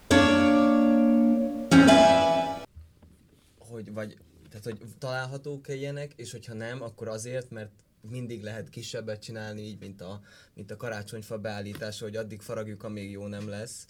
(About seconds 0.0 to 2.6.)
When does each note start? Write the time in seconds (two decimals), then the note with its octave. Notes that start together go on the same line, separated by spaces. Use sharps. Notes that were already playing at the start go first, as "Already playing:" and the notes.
0.11 A#3 D4 C#5 D5
1.71 E2 G#2 C4 C#4
1.87 B4 D5 E5 G#5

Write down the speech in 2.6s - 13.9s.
hogy vagy, tehát hogy találhatók-e ilyenek, és hogyha nem, akkor azért, mert mindig lehet kisebbet csinálni, így, mint a, mint a karácsonyfa beállítása, hogy addig faragjuk, amíg jó nem lesz.